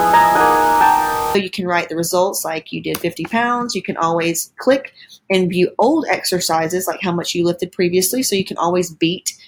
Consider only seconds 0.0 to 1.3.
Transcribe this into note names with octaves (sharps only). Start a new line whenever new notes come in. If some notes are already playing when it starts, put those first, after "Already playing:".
Already playing: F3 G#3 B3 E4
G#5 A#5
A#3 D#4 F#5 G#5
G5 A5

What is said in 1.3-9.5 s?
You can write the results like you did 50 pounds. You can always click and view old exercises like how much you lifted previously so you can always beat